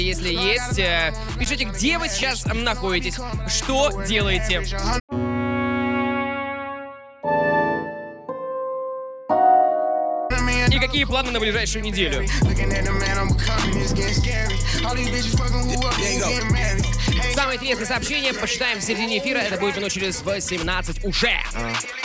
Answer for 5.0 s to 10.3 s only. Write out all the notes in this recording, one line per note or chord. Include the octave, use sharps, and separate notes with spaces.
E1 G#2 B2 C4 C#4
A1 E2 D3 D5 A5
C5
D#4 F#4 F5 F#5